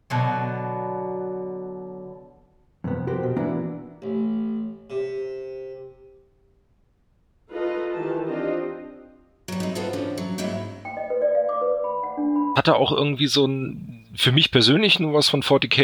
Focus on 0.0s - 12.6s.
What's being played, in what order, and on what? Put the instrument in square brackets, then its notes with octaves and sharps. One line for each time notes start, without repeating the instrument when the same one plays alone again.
[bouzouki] B2 D3 F#3
[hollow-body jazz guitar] F2 C3 B3
F#4 G4 A#4 C5
B2
E3 A#3 B3 D4 E4 F#4
[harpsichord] A1
C3
[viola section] D#4 F4 A4 B4 D#5
D#3 E3 G4 A5
C4 D4 F4 G4 D#5
[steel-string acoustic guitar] F#3 G3
C4 D#4
B3 F4 F#4 A4 B4 C5
D3 E3 F3 C#4
F#3
G#2 F#3 G#3 C#4 E4
[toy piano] G5
D#5
B4
D5
F5
D6
B4
B5
F#5
D4
B5